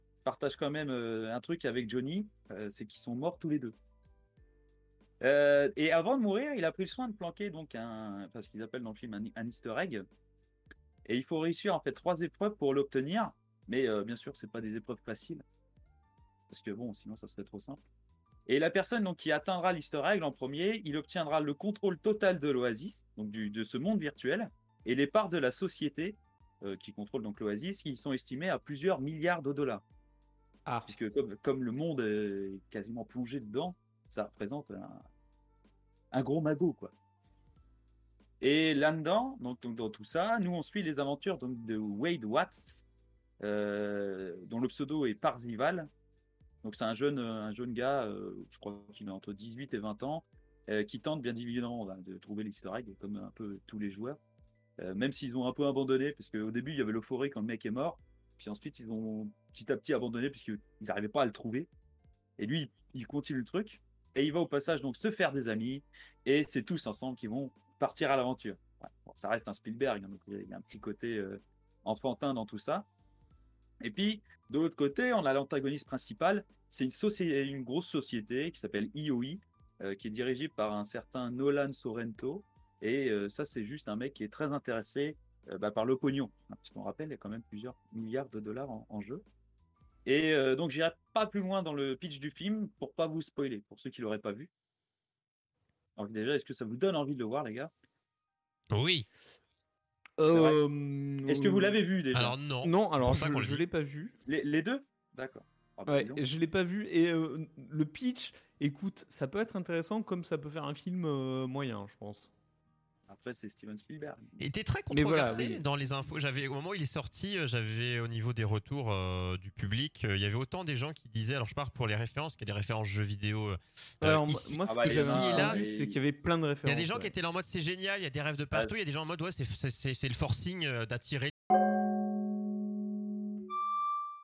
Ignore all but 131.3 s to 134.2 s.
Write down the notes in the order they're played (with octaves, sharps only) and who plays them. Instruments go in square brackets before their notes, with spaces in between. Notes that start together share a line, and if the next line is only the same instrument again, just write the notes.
[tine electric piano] G#3 F#4 [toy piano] C#5 F#5
[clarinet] D6